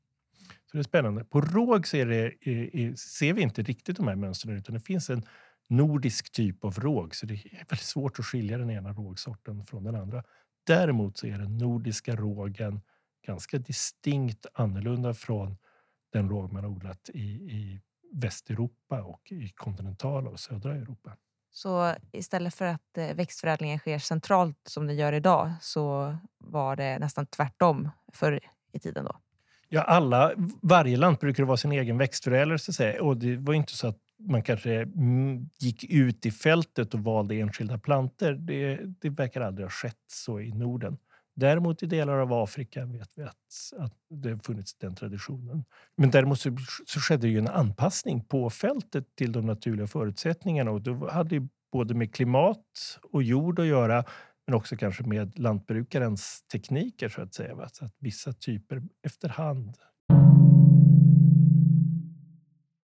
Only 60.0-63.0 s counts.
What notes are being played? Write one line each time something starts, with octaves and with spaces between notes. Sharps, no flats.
C#3 E3 F#3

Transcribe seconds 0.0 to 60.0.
Så det är spännande. På råg ser, det, eh, eh, ser vi inte riktigt de här mönstren utan det finns en nordisk typ av råg så det är väldigt svårt att skilja den ena rågsorten från den andra. Däremot så är den nordiska rågen ganska distinkt annorlunda från den råg man har odlat i, i Västeuropa och i kontinentala och södra Europa. Så istället för att eh, växtförädlingen sker centralt som den gör idag så var det nästan tvärtom förr i tiden då? Ja, alla, varje lantbrukare var sin egen växtförädlare så att säga. Och det var inte så att man kanske mm, gick ut i fältet och valde enskilda planter. Det, det verkar aldrig ha skett så i Norden. Däremot i delar av Afrika vet vi att, att det har funnits den traditionen. Men däremot så, så skedde ju en anpassning på fältet till de naturliga förutsättningarna och då hade både med klimat och jord att göra men också kanske med lantbrukarens tekniker så att säga. Så att vissa typer efterhand,